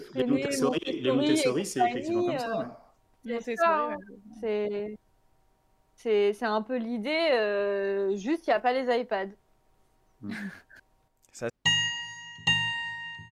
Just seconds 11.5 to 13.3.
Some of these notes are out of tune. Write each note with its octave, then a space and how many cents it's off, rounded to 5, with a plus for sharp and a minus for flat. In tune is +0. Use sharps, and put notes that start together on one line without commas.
A#5 +25
A#5 +0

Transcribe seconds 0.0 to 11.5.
les Montessori, les Montessori, c'est effectivement comme ça. ouais. C'est ça, hein. ouais. C'est c'est c'est un peu l'idée. euh, juste, il n'y a pas les iPads. Ça,